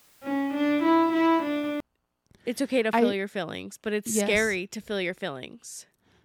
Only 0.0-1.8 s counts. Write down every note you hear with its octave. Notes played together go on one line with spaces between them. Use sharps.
C#4
D4
E4
E4
D4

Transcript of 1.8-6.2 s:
it's okay to I- feel your feelings, but it's Yes. scary to feel your feelings.